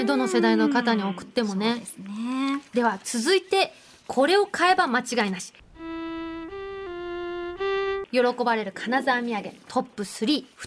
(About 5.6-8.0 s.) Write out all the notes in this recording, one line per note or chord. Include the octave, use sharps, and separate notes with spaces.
E4
G4
F4
G4